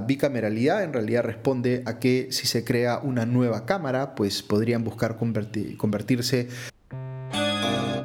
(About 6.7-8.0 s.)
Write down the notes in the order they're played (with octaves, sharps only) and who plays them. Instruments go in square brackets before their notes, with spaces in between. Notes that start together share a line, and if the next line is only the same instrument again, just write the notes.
[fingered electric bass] C3
[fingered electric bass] G#2 G#3 [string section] D4 D#6 G#6 [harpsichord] F#5 A5
[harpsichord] C2 A#2 D6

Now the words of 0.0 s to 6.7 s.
bicameralidad en realidad responde a que si se crea una nueva Cámara, pues podrían buscar convertirse